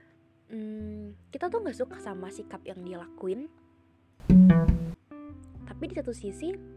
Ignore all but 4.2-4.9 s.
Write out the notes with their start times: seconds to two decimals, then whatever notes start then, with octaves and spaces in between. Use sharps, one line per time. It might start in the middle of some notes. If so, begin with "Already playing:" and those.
4.30 F#3
4.49 E3
4.68 E3